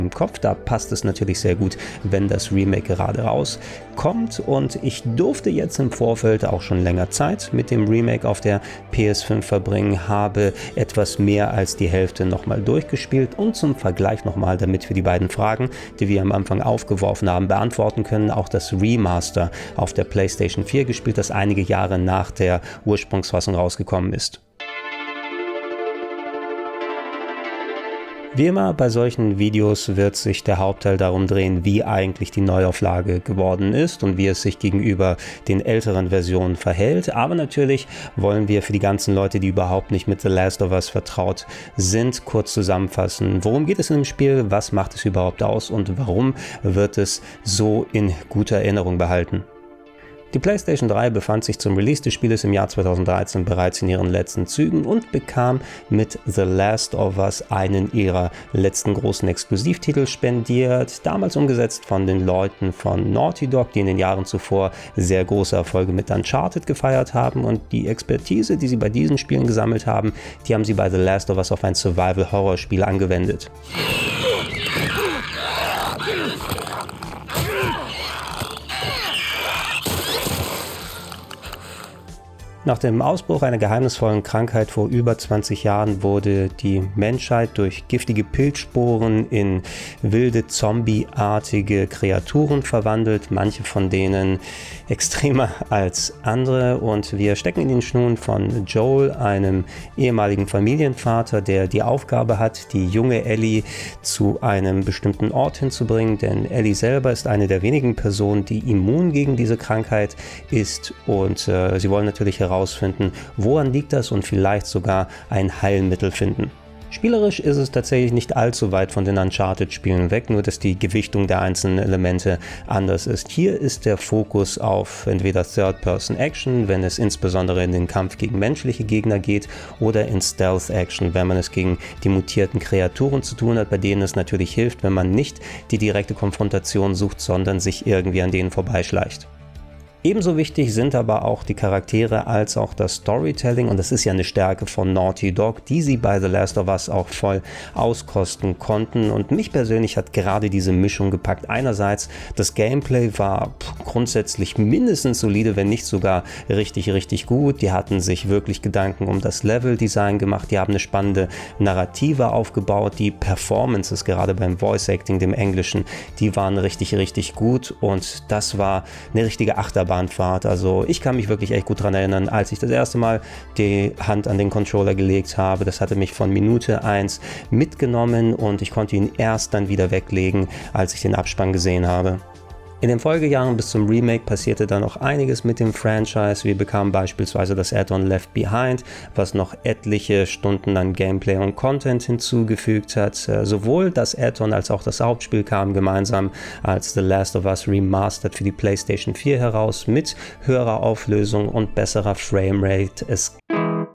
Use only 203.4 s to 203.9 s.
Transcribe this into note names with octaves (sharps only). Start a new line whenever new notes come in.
E3 G#3 E4